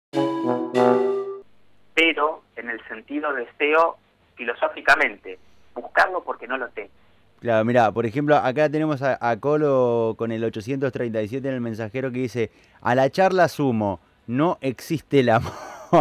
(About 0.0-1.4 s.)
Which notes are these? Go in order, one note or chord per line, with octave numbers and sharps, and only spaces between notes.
C#3 E4
B2
B2 G4